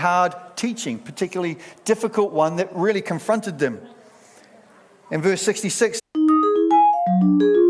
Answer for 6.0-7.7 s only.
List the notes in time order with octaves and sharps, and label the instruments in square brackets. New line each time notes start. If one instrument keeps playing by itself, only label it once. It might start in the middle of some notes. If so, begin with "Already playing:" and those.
[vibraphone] D#4
D#6
G#4
E4
G#5
F5
F#3
D4
G#4
F4